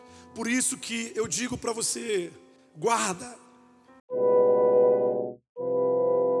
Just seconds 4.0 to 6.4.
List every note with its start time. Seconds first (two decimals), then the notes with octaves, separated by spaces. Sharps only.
4.12 C#2 B2 G3 B4
5.59 C2 C3 F3 B4